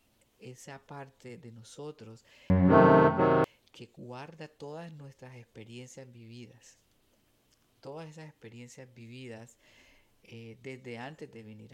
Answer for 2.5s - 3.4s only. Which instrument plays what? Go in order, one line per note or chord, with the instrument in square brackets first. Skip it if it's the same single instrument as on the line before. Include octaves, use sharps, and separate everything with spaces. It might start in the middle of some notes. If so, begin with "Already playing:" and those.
Already playing: [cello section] F#2
[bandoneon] C3 D#3 A3
C3 D#3 F#3